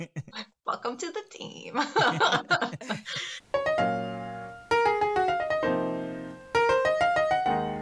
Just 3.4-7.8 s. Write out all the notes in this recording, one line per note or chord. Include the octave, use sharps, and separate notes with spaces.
C#5
D#5
A#2 F#3 C#4 F5
A#4
G#4
G#4
F#4
F5
D#5
D#5
C3 F3 A#3 D#4 C5
A#4
C5
D#5
F5
D#5
F#5
D#2 D#3 G#3 D#4 F#5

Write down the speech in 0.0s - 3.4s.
Welcome to the team. uh,